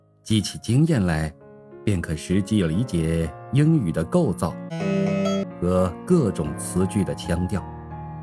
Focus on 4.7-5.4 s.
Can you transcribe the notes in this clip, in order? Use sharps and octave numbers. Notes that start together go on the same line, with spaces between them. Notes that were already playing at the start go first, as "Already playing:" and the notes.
Already playing: E3
G2
G2
E5